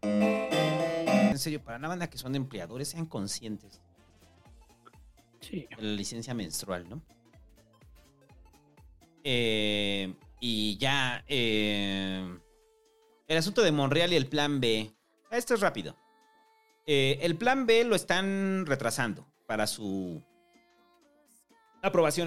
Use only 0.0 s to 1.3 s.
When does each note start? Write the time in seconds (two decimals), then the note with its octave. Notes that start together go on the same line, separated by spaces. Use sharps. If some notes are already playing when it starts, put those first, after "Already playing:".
0.03 G#2
0.21 A3 C4
0.51 D#3 F3 C4 D#4 F4 G4
0.80 E3
1.07 C3 G3 G#3 B3 C#4